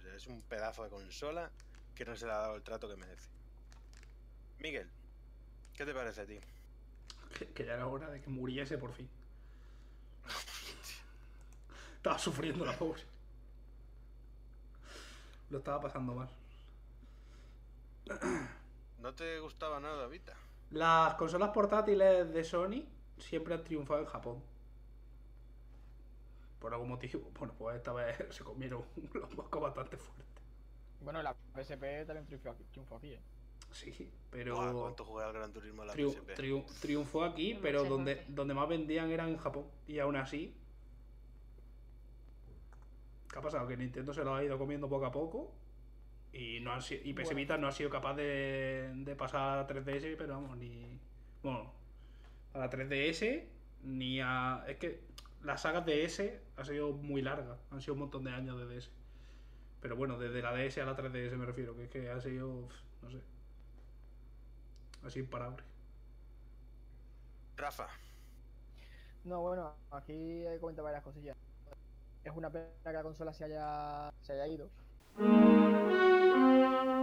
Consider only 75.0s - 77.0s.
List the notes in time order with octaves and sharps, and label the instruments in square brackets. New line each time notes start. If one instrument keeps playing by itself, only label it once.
[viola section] G#3 A#3 D#4
F#4
C4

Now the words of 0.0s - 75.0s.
O sea, es un pedazo de consola que no se le ha dado el trato que merece. Miguel, ¿qué te parece a ti? Que, que ya era hora de que muriese por fin. Estaba sufriendo la pobre. Lo estaba pasando mal. ¿No te gustaba nada Vita? Las consolas portátiles de Sony siempre han triunfado en Japón. Por algún motivo. Bueno, pues esta vez se comieron los moscos bastante fuertes. Bueno, la PSP también triunfó aquí, triunfó aquí, ¿eh? Sí, pero. Buah, ¿Cuánto jugué al Gran Turismo en la triu- PSP? triu- triunfó aquí, pero donde, no sé. donde más vendían era en Japón. Y aún así. ¿Qué ha pasado? Que Nintendo se lo ha ido comiendo poco a poco. Y, no han si- y PS Bueno. Vita no ha sido capaz de, de pasar a 3DS, pero vamos, ni. Bueno, a la 3DS, ni a. Es que las sagas de S ha sido muy larga. Han sido un montón de años de DS. Pero bueno, desde la DS a la 3DS me refiero, que es que ha sido. No sé. Ha sido imparable. Rafa, No, bueno, aquí hay que comentar varias cosillas. Es una pena que la consola se haya, se haya ido,